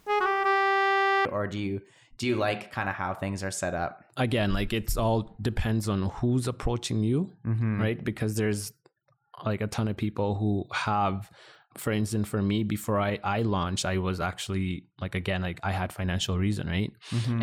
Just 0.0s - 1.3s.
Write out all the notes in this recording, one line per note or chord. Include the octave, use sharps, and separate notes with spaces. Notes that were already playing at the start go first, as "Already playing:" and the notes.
G#4
F#4
G4
G4